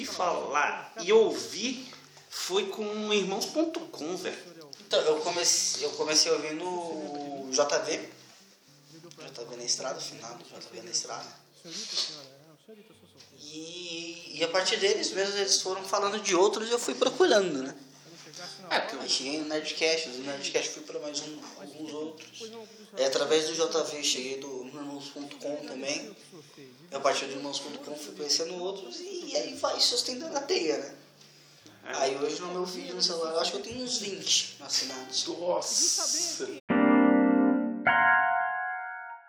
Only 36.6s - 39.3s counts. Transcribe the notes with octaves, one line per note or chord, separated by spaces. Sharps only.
G3 A#3 C4 D4
F5 F#5 G#5 A#5 C6